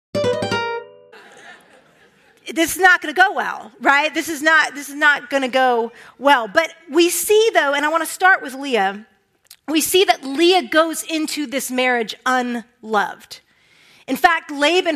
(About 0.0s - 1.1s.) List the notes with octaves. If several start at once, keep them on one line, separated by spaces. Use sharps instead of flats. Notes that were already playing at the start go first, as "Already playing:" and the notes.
D5
B4
D#5
G5
A#4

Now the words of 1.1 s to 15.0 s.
this is not going to go well, right? This is not, this is not going to go well. But we see, though, and I want to start with Leah we see that Leah goes into this marriage unloved. In fact, Laban,